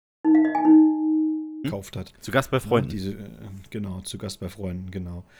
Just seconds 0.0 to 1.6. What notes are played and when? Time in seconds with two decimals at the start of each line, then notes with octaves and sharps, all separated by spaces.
0.25 D#4
0.35 F5
0.45 D#5
0.55 G#5
0.65 D#4